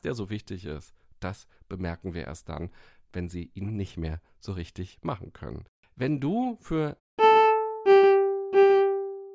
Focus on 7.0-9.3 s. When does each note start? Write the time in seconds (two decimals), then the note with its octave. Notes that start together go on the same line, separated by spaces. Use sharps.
7.20 A4
7.87 G4
8.54 G4